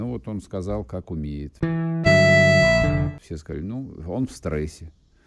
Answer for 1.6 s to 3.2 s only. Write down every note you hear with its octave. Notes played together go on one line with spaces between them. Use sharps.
E3
G2 D3 F#3 E5
A#1
F1 D3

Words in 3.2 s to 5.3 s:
Все сказали, ну, он в стрессе.